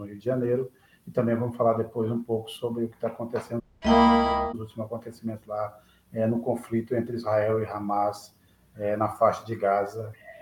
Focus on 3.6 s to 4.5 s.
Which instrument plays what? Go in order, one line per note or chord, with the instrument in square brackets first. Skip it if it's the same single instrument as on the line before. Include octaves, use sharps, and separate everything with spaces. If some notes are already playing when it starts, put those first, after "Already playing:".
[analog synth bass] C#2 [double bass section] A#3 [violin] E4 B5 [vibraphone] D#5 G5 D#6